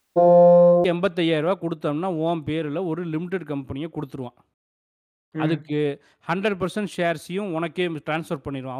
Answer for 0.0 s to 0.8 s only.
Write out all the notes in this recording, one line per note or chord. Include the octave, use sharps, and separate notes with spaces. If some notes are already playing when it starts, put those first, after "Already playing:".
F3